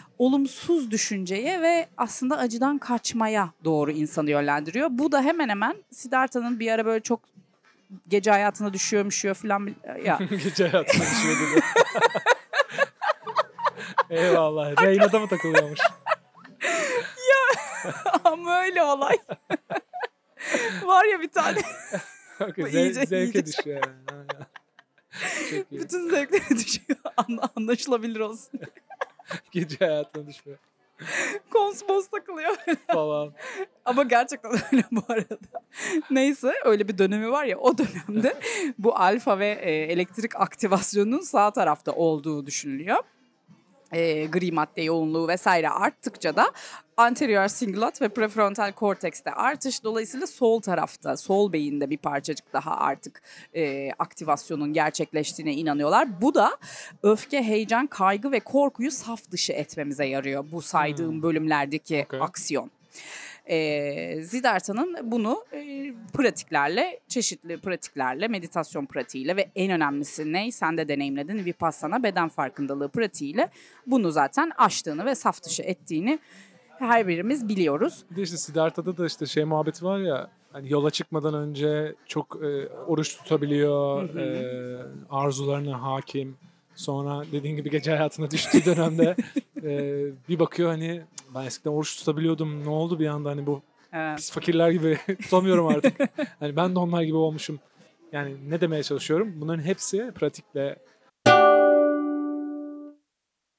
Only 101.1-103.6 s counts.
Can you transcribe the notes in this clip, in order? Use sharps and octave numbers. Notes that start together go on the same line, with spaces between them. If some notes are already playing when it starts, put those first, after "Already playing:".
D4 F#4 G4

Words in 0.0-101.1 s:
olumsuz düşünceye ve aslında acıdan kaçmaya doğru insanı yönlendiriyor. Bu da hemen hemen Siddhartha'nın bir ara böyle çok gece hayatına düşüyor düşüyor falan ya Gece hayatına düşüyor dedi. Eyvallah. Reyna'da mı takılıyormuş? ama öyle olay. Var ya bir tane Okay, Bu ze- iyice- zevke iyice- düşüyor yani. Aynen. Çok iyi. bütün zevkleri düşüyor. Anla- anlaşılabilir olsun. Gece hayatına düşüyor Konsmos takılıyor. falan. Ama gerçekten öyle bu arada. Neyse öyle bir dönemi var ya o dönemde bu alfa ve e, elektrik aktivasyonunun sağ tarafta olduğu düşünülüyor. E, gri madde yoğunluğu vesaire arttıkça da anterior cingulate ve prefrontal kortekste artış dolayısıyla sol tarafta, sol beyinde bir parçacık daha artık e, aktivasyonun gerçekleştiğine inanıyorlar. Bu da öfke, heyecan, kaygı ve korkuyu saf dışı etmemize yarıyor bu saydığım Hmm. bölümlerdeki Okay. aksiyon. E, Siddhartha'nın bunu e, pratiklerle, çeşitli pratiklerle, meditasyon pratiğiyle ve en önemlisi ne? Sen de deneyimledin Vipassana beden farkındalığı pratiğiyle bunu zaten aştığını ve saf dışı ettiğini her birimiz biliyoruz. Bir de işte Siddhartha'da da işte şey muhabbeti var ya hani yola çıkmadan önce çok e, oruç tutabiliyor, Hı hı. e, arzularına hakim. Sonra dediğin gibi gece hayatına düştüğü dönemde e, bir bakıyor hani ben eskiden oruç tutabiliyordum ne oldu bir anda hani bu Evet. pis fakirler gibi tutamıyorum artık. hani ben de onlar gibi olmuşum. Yani ne demeye çalışıyorum? Bunların hepsi pratikle